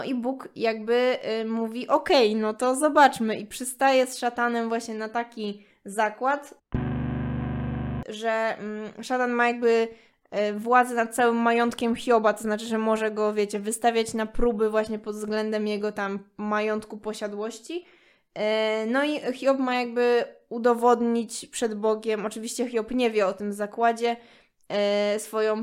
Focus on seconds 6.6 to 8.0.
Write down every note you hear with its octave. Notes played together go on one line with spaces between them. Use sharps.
D2 B2